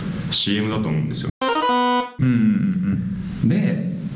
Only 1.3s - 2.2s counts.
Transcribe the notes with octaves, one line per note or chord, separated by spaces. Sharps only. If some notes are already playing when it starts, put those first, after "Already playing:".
C4
A#4
D#4
B4
B3